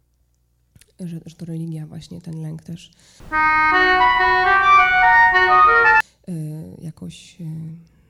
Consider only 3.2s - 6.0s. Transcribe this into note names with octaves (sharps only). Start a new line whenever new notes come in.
D#4
F#4
B5
F#4
G4
D6
F#5
A#5
F#4
D#5
A#4
A5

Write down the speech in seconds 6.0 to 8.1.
y, jakoś y,